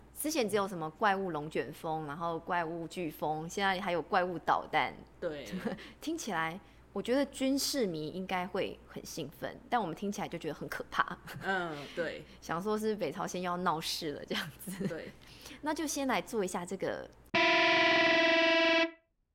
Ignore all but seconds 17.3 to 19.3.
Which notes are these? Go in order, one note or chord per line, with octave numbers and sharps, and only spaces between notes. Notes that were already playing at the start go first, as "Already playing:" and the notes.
E4 F4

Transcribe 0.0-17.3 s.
之前只有什么怪物龙卷风，然后怪物飓风，现在还有怪物导弹。对，听起来我觉得军事迷应该会很兴奋，但我们听起来就觉得很可怕。嗯，对， 想说是北朝鲜要闹事了这样子。对，那就先来做一下这个。